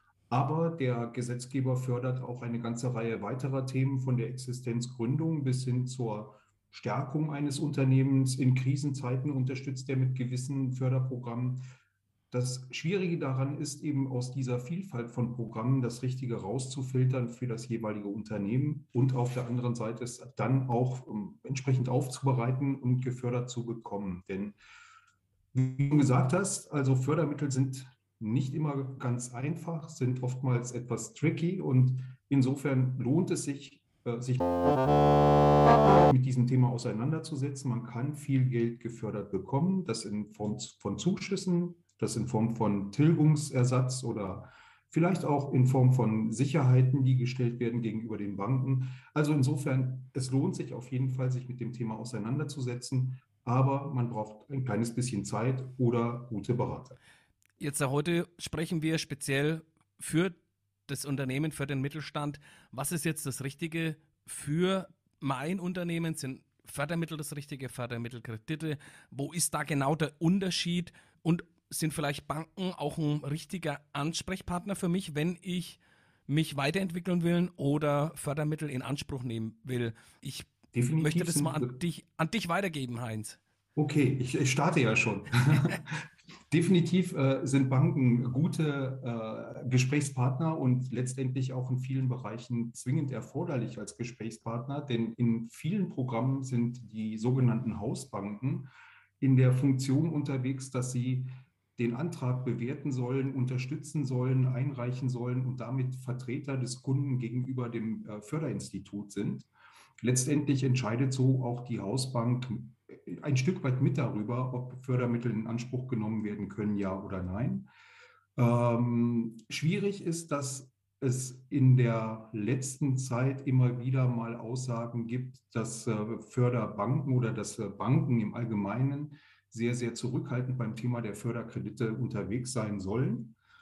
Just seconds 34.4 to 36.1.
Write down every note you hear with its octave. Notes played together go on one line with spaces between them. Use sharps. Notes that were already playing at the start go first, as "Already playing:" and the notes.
Already playing: F2 F3
D3
C3
D2 D3
A#3
A3
G3
F3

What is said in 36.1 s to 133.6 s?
mit diesem Thema auseinanderzusetzen. Man kann viel Geld gefördert bekommen, das in Form von Zuschüssen das in Form von Tilgungsersatz oder vielleicht auch in Form von Sicherheiten, die gestellt werden gegenüber den Banken. Also insofern, es lohnt sich auf jeden Fall, sich mit dem Thema auseinanderzusetzen, aber man braucht ein kleines bisschen Zeit oder gute Berater. Jetzt heute sprechen wir speziell für das Unternehmen, für den Mittelstand. Was ist jetzt das Richtige für mein Unternehmen? Sind Fördermittel das Richtige, Fördermittelkredite? Wo ist da genau der Unterschied? Und sind vielleicht Banken auch ein richtiger Ansprechpartner für mich, wenn ich mich weiterentwickeln will oder Fördermittel in Anspruch nehmen will. Ich Definitiv möchte das mal an dich, an dich weitergeben, Heinz. Okay, ich, ich starte ja schon. Definitiv äh, sind Banken gute äh, Gesprächspartner und letztendlich auch in vielen Bereichen zwingend erforderlich als Gesprächspartner, denn in vielen Programmen sind die sogenannten Hausbanken in der Funktion unterwegs, dass sie den Antrag bewerten sollen, unterstützen sollen, einreichen sollen und damit Vertreter des Kunden gegenüber dem äh, Förderinstitut sind. Letztendlich entscheidet so auch die Hausbank ein Stück weit mit darüber, ob Fördermittel in Anspruch genommen werden können, ja oder nein. Ähm, schwierig ist, dass es in der letzten Zeit immer wieder mal Aussagen gibt, dass äh, Förderbanken oder dass äh, Banken im Allgemeinen sehr, sehr zurückhaltend beim Thema der Förderkredite unterwegs sein sollen.